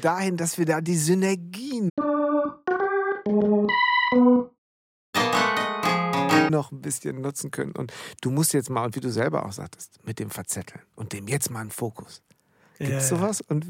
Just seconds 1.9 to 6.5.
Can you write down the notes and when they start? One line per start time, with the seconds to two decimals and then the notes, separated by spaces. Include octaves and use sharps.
1.98 D4
2.68 F#4
2.80 G4
3.26 G#3
3.42 G#3
3.69 B5
4.12 B3
5.14 B2 A#3 D#5 A5
5.33 G#3 A3 F#5
5.57 D#5
5.83 F3 G#4
6.13 C#3
6.29 D#3 C#4 D#4